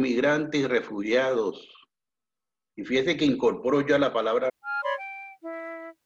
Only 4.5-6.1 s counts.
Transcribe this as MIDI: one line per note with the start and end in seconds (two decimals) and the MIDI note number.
4.64 4.80 80
4.64 4.80 89
4.83 4.94 73
4.83 4.94 74
4.83 4.94 83
4.83 4.94 84
4.98 5.33 79
5.42 5.90 64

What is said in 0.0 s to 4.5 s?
migrantes y refugiados, y fíjese que incorporo yo la palabra